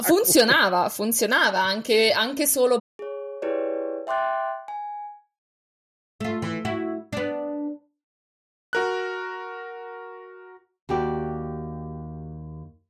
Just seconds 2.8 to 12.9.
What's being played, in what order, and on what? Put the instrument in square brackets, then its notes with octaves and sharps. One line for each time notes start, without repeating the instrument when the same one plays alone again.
[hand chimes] G#4 C#5
E4 G4 G#4 B4 C#5 D5
E5 G5 C6 D6 F#6 A6
G#5
[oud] A3 F4
E3
E4 F#4
B3 D4
[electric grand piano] F#4 A#4 F#6
[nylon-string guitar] D#2 F#4 G4 D5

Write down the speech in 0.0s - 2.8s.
Funzionava, funzionava anche, anche, solo